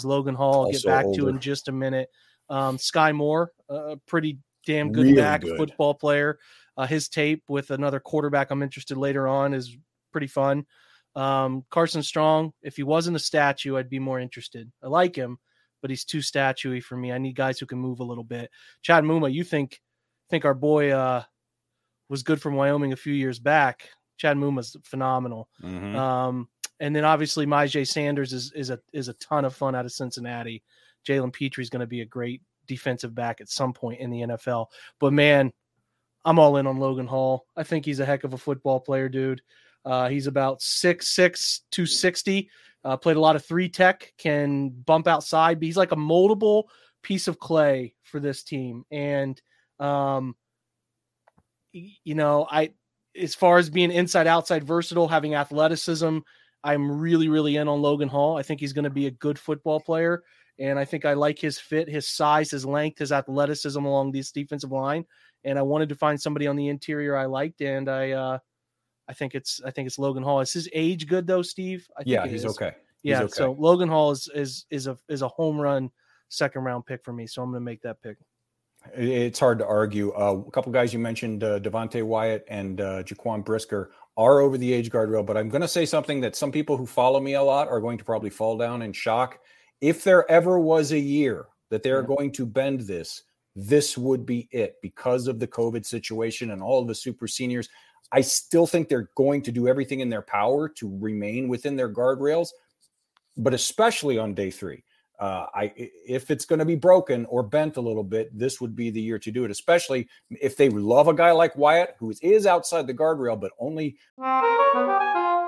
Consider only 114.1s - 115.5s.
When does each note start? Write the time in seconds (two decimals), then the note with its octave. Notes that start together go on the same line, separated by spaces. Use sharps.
114.20 C4
114.42 A#4
114.59 C#5
114.75 B3
114.88 G4
115.00 G#5
115.15 F4